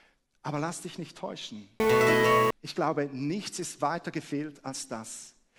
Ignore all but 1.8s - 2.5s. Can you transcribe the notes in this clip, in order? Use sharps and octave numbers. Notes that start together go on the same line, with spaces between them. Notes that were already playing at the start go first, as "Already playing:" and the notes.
Already playing: A3 F#5
B2
E5
E4 D#5
B2 C#5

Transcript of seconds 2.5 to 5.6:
Ich glaube, nichts ist weiter gefehlt als das.